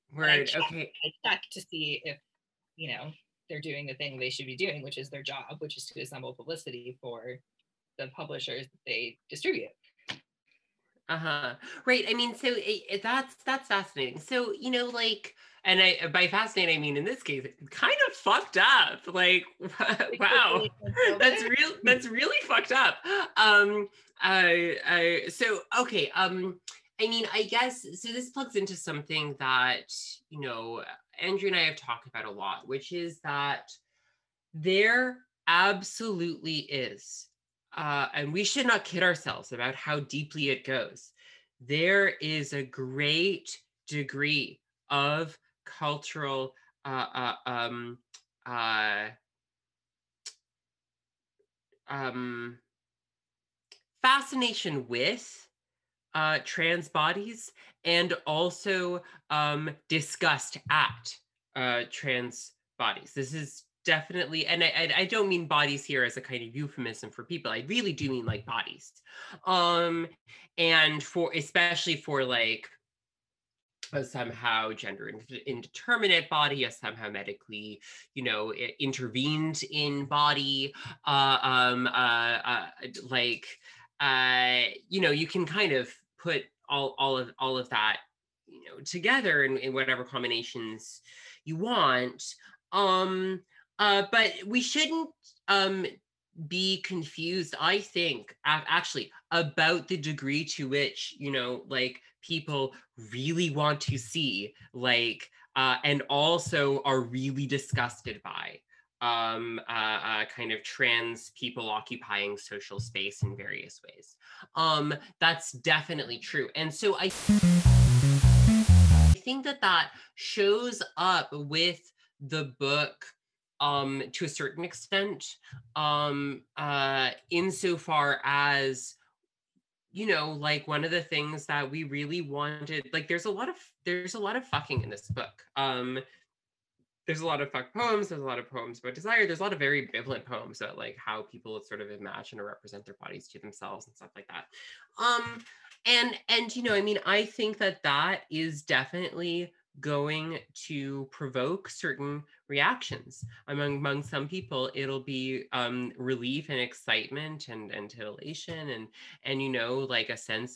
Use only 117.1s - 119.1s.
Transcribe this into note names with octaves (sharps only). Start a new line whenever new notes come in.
G#3
F3
B1
B2
C#3
B1
A3
F2
D#2